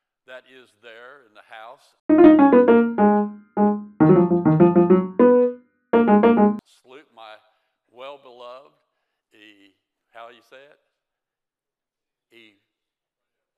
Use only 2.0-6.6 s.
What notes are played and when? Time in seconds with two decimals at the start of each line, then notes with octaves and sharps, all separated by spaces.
2.09 D#4
2.18 F4
2.24 D#4
2.39 C#4
2.53 B3
2.68 A#3
2.98 G#3
3.57 G#3
4.00 D#3
4.09 F#3
4.16 F3
4.30 F3
4.45 D#3
4.60 F3
4.75 F3
4.90 F#3
5.19 B3
5.93 A#3
6.08 G#3
6.23 A#3
6.37 G#3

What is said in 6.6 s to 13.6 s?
Salute my well beloved, e, how you say it? E,